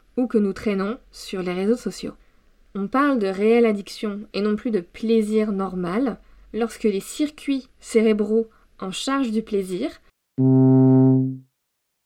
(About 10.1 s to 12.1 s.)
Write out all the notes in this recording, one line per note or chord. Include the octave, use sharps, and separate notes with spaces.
C3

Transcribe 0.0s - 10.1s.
ou que nous traînons sur les réseaux sociaux. On parle de réelle addiction et non plus de plaisir normal lorsque les circuits cérébraux en charge du plaisir